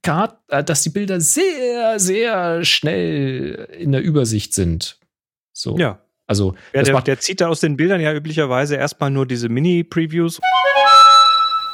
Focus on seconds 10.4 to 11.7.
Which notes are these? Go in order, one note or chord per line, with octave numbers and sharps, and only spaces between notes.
F#5
C6
C#5
G#5
E6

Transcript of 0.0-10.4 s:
Kart äh, dass die Bilder sehr, sehr schnell in der Übersicht sind. So. Ja. Also, Ja, das der, macht, der zieht da aus den Bildern ja üblicherweise erstmal nur diese Mini-Previews